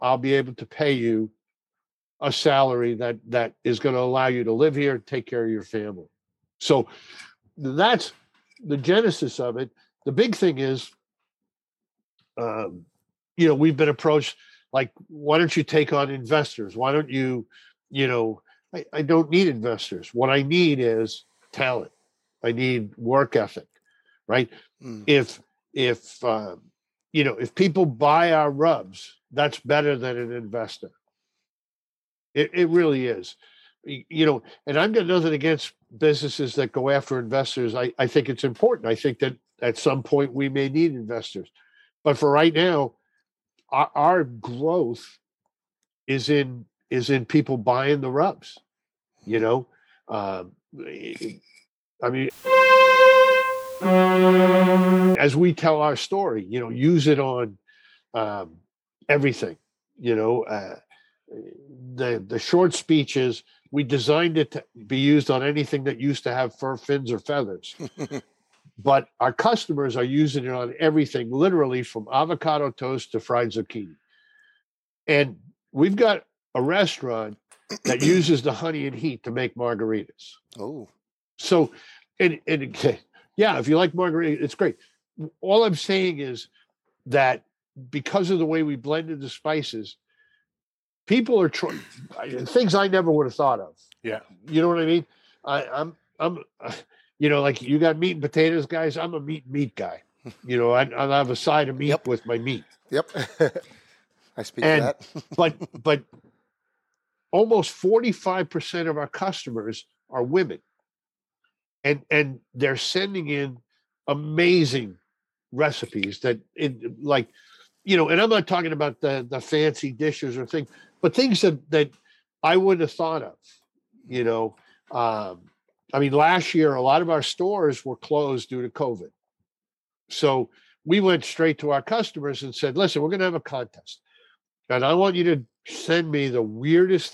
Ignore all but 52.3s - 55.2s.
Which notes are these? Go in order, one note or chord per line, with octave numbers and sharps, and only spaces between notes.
C5
F#3